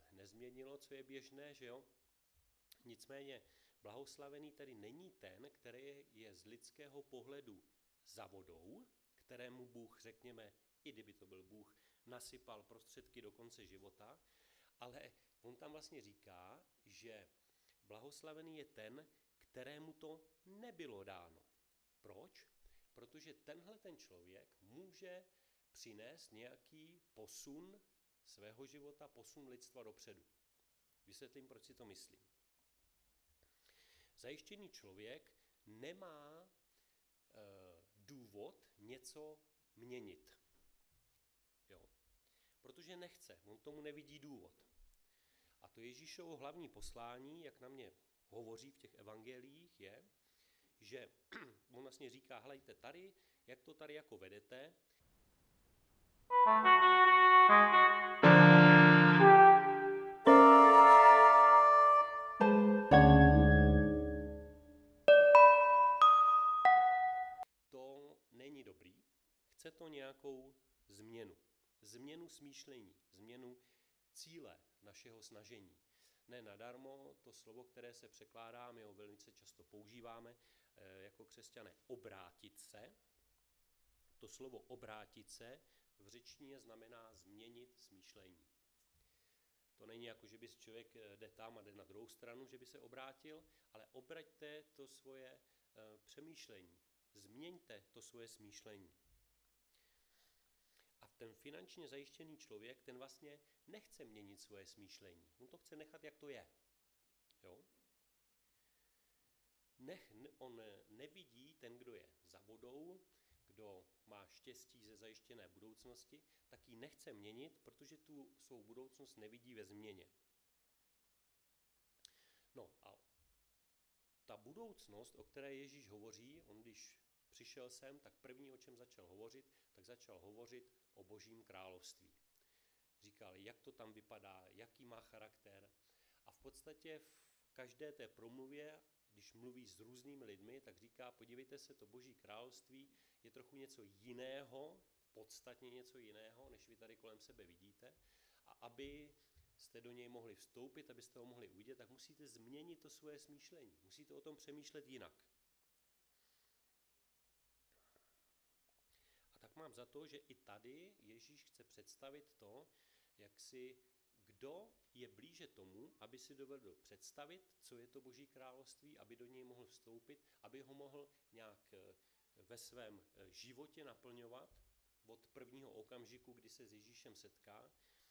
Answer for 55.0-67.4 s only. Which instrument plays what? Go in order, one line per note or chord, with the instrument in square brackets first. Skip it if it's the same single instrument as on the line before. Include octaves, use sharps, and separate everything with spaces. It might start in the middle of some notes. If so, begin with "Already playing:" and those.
[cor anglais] B4
A3
F#4
F#4
F#4
G#3
F#4
[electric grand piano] D3 F3 D4 [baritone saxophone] A#3
[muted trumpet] G4
[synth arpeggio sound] C#4 A#4 C5 [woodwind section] A4 E5 F5 [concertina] D5 [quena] A#5
[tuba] G#3 [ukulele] B4 C5 A5
[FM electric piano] D2 G#6 [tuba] C#3 [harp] D4 [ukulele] C#5 F#5
[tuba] G#2
[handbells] D5
B5
D#6
F#5